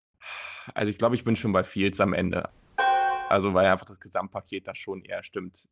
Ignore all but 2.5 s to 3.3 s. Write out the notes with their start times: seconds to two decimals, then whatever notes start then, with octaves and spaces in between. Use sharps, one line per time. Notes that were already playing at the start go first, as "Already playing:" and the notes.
2.78 F#4 C5 G5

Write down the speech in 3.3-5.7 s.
Also weil einfach das Gesamtpaket da schon eher stimmt.